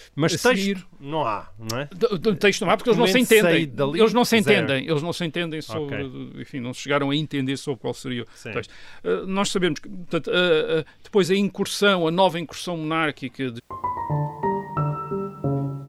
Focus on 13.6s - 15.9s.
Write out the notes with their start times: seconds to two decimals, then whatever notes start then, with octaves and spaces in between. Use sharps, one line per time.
13.71 C6
13.84 B5
13.97 A#5
14.09 D3 A5
14.43 G3 A#5
14.76 D3 E6
15.11 G3
15.44 C#3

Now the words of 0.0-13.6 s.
Mas a texto seguir, não há, não é? texto não há porque eles não se entendem. Eles não se entendem. Eles não se entendem sobre. Enfim, não se chegaram a entender sobre qual seria o Sim. texto. Uh, nós sabemos que, portanto, uh, uh, depois a incursão, a nova incursão monárquica de